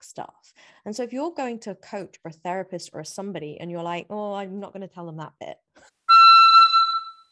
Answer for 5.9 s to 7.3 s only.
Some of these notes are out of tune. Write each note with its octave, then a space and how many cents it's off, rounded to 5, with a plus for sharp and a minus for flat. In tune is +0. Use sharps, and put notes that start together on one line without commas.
E6 +30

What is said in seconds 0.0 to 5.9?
stuff. And so if you're going to a coach or a therapist or somebody and you're like, oh, I'm not going to tell them that bit.